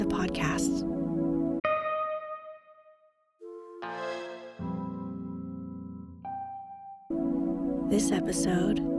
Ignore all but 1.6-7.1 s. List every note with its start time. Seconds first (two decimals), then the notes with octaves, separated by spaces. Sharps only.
1.65 D#5
3.41 F4 A4
3.82 A#2 F3 C5 E5 G#6
4.59 F2 A#2 G3 C4 B4
6.25 G5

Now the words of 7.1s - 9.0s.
This episode